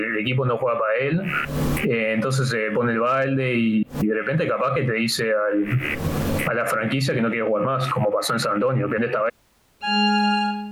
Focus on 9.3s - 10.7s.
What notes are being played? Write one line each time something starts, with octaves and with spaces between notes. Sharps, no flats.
G#3 G#5 F6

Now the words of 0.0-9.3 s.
el equipo no juega para él, eh, entonces se pone el balde y, de repente capaz que te dice a la franquicia que no quiere jugar más, como pasó en San Antonio, que estaba